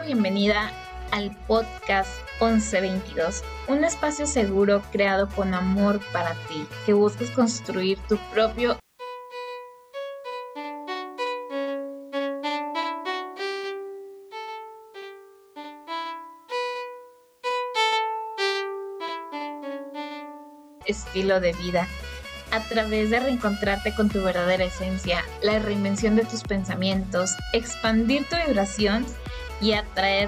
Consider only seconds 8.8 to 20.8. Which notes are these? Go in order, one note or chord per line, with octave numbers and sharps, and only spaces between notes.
B4
B4
C#5
B4
D4
F#4
B4
C#4
C#4
D4
E4
F#4
G4
A4
G4
D4
E4
B4
B4
A4
G4
E4
D4
C#4
D4